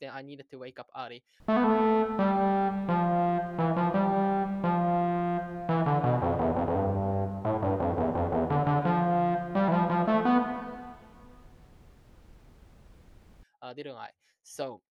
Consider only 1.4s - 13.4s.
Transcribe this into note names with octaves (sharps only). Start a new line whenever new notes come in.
A3
B3
A3
G3
F3
E3
F3
G3
F3
E3
D3
B2
F2
E2
F2
F2
G2
A2
G2
F2
E2
F2
E2
D3
D3
F3
G3
E3
F3
F3
A3
B3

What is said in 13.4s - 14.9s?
uh, didn't I? So